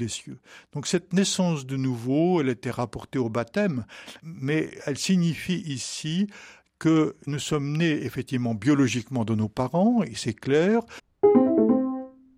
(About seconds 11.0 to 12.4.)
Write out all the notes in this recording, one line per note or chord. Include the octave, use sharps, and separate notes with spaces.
G#4
C4
E4
A3
C4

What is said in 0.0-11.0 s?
des cieux. Donc cette naissance de nouveau, elle était rapportée au baptême, mais elle signifie ici que nous sommes nés effectivement biologiquement de nos parents, et c'est clair,